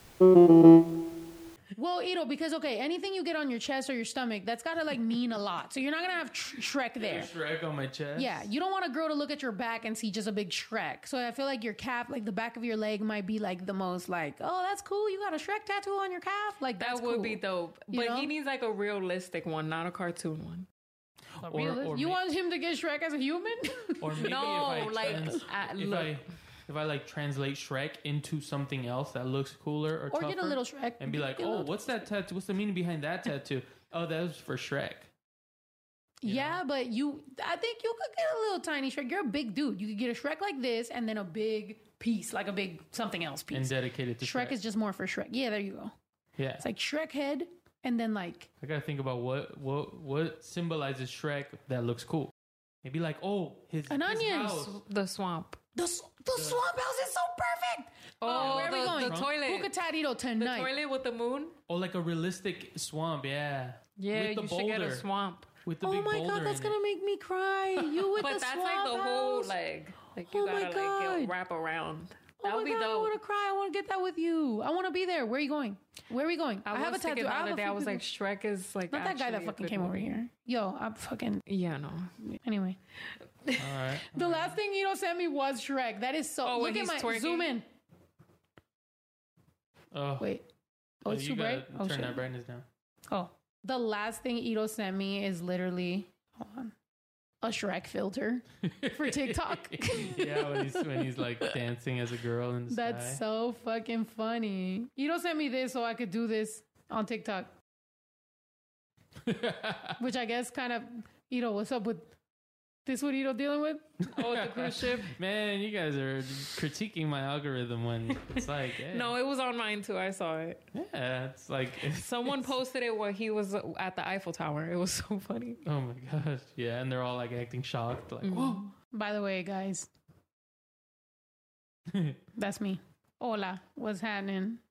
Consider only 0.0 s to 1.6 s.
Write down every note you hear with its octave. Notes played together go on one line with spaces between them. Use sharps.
F#3
F3
E3
E3